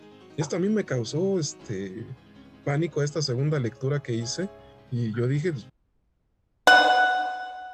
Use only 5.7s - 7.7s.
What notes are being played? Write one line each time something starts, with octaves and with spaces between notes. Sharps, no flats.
F#5